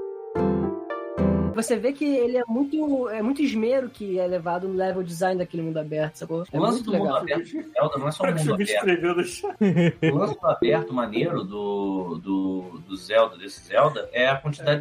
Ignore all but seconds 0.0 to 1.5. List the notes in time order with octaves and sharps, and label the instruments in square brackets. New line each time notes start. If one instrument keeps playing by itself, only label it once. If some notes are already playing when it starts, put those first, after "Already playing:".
Already playing: [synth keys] G4 A4 A#4
[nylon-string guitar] E2 D3 G3 C4 [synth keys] F4 A4
[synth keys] E4 G4
A#4 D5
[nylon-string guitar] E2 D3 G3 C4 [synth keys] C5 E5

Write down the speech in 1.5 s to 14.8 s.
Você vê que ele é muito, é muito esmero que é levado no level design daquele mundo aberto, sacou? É O lance do mundo legal. aberto do Zelda não é só o Para que mundo aberto. O lance do aberto maneiro do, do, do Zelda, desse Zelda, é a quantidade É,